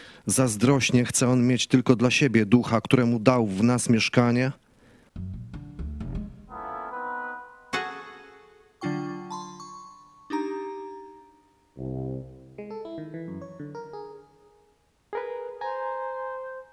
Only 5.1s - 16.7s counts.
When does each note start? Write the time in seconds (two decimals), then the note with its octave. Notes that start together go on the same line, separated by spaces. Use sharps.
5.16 F#2
5.33 A#2
5.53 D3
5.79 D2
6.00 F1
6.15 G#3
6.51 A#3 B3 C#4 E4 F4 A4
6.91 B3 C4 D#4 B4
7.73 F#4 G#4 A4 F#5 A5
8.81 D3 F#3 D4 F4 G5 C#6
9.30 A5 B5 C6
9.60 C#6
10.30 D4 D#4 G4 A#5
11.78 C2
12.58 G#3
12.70 A4
12.85 E4
12.98 D#3
13.14 E3
13.28 F#2
13.42 C#5
13.60 D3
13.75 A#4
13.93 G#4
15.13 G#4 A#4 B4
15.61 C5 G#5 A#5